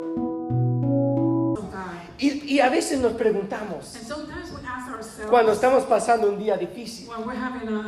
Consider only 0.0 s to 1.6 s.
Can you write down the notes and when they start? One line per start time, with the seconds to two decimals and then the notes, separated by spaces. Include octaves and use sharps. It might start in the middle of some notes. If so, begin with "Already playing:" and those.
Already playing: E4 B4
0.17 B3
0.50 B2
0.83 C#4
1.17 E4